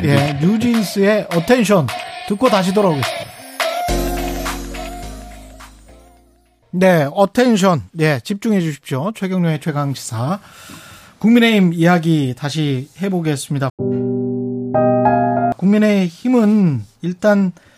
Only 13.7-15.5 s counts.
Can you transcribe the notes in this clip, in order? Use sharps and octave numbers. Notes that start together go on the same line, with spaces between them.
B2 G3
B2 G3 D#5 G5
F5 G#5
F5